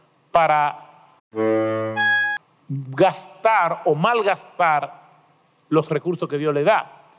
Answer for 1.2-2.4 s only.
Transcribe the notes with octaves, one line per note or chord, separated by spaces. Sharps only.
A2
G#5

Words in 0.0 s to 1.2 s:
para